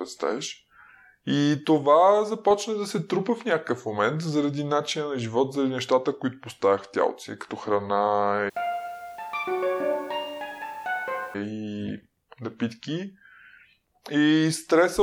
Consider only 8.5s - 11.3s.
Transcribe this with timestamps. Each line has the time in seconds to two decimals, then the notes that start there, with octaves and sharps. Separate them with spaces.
8.56 F5
9.18 A5
9.33 D6
9.47 F#4
9.63 C#5
9.80 D4
10.10 A#5
10.41 G#5
10.62 A5
10.86 F#5
11.08 C5